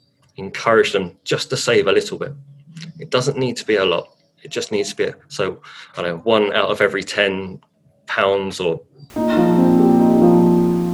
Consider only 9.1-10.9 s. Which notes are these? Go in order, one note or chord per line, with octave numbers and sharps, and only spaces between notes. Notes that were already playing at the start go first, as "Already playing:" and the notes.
A#2 D#4
F3
C4
G4
D#4
F3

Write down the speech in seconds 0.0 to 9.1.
encourage them just to save a little bit. It doesn't need to be a lot. It just needs to be a, so I don't know one out of every ten pounds or